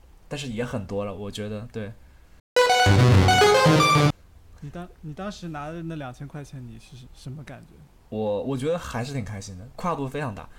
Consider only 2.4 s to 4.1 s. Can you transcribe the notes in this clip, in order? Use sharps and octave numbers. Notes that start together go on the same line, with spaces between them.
B4
F#5
G2
B2
F#2
F#5
G#4
C5
D#3
D6
D3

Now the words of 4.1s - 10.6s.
你当你当时拿的那两千块钱，你是什么感觉？我我觉得还是挺开心的，跨度非常大。